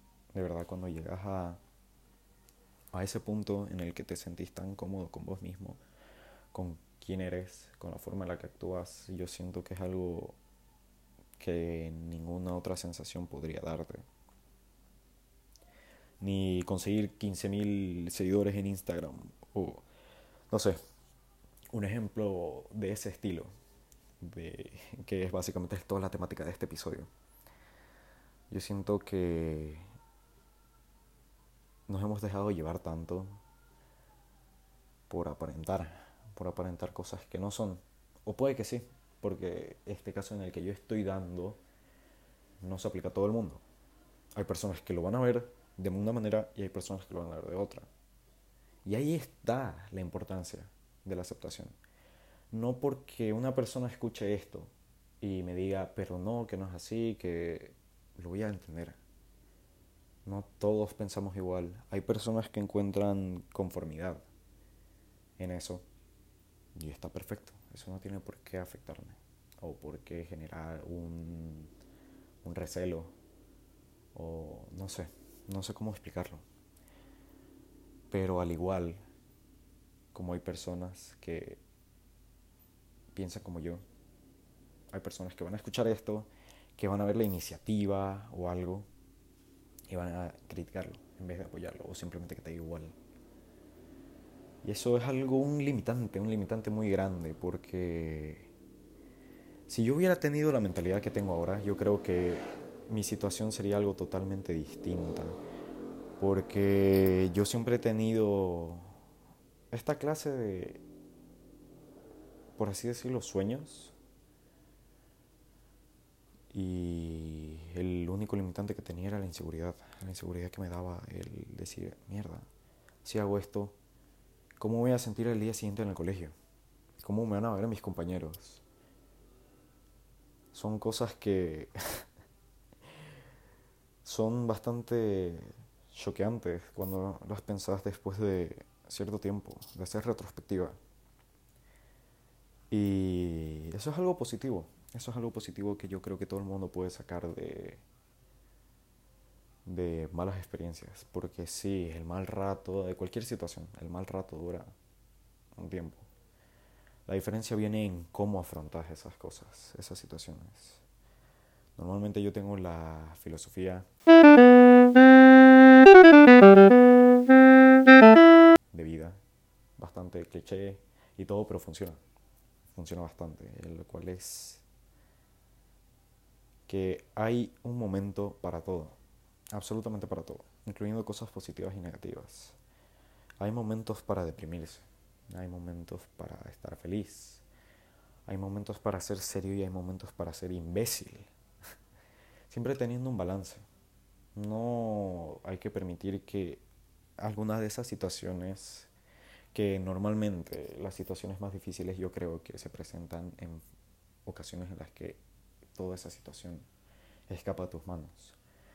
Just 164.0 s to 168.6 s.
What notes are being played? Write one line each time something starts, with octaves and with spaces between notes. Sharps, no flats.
E4
D4
B3
C4
G4
F#4
E4
D4
B3
G3
G3
B3
C4
C4
A3
E4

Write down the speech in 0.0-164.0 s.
de verdad cuando llegas a, a ese punto en el que te sentís tan cómodo con vos mismo, con quién eres, con la forma en la que actúas, yo siento que es algo que ninguna otra sensación podría darte. Ni conseguir 15.000 seguidores en Instagram o, no sé, un ejemplo de ese estilo, de, que es básicamente toda la temática de este episodio. Yo siento que nos hemos dejado llevar tanto por aparentar por aparentar cosas que no son. O puede que sí, porque este caso en el que yo estoy dando no se aplica a todo el mundo. Hay personas que lo van a ver de una manera y hay personas que lo van a ver de otra. Y ahí está la importancia de la aceptación. No porque una persona escuche esto y me diga, pero no, que no es así, que lo voy a entender. No todos pensamos igual. Hay personas que encuentran conformidad en eso y está perfecto. Eso no tiene por qué afectarme o por qué generar un, un recelo o no sé, no sé cómo explicarlo. Pero al igual como hay personas que piensan como yo, hay personas que van a escuchar esto, que van a ver la iniciativa o algo y van a criticarlo en vez de apoyarlo o simplemente que te diga igual. Y eso es algo, un limitante, un limitante muy grande, porque si yo hubiera tenido la mentalidad que tengo ahora, yo creo que mi situación sería algo totalmente distinta, porque yo siempre he tenido esta clase de, por así decirlo, sueños, y el único limitante que tenía era la inseguridad, la inseguridad que me daba el decir, mierda, si hago esto, ¿Cómo voy a sentir el día siguiente en el colegio? ¿Cómo me van a ver mis compañeros? Son cosas que son bastante choqueantes cuando las pensás después de cierto tiempo, de hacer retrospectiva. Y eso es algo positivo, eso es algo positivo que yo creo que todo el mundo puede sacar de, de malas experiencias, porque sí, el mal rato, de cualquier situación, el mal rato dura un tiempo. La diferencia viene en cómo afrontas esas cosas, esas situaciones. Normalmente yo tengo la filosofía